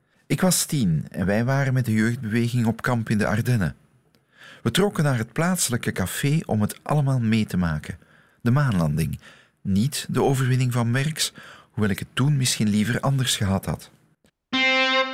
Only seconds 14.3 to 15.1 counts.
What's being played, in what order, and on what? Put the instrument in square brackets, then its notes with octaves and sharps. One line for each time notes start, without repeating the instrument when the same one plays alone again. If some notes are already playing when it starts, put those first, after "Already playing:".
[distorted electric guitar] C4